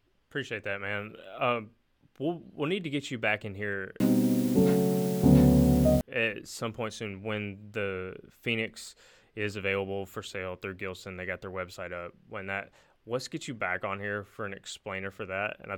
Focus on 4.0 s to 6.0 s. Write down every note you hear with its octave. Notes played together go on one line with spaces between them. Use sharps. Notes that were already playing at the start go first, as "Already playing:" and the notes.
Already playing: B2 G3 C4 D#4
C#3 F#3 A3
D2 C#3 F#3 B3
D#5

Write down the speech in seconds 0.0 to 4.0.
Appreciate that, man. Um, we'll we'll need to get you back in here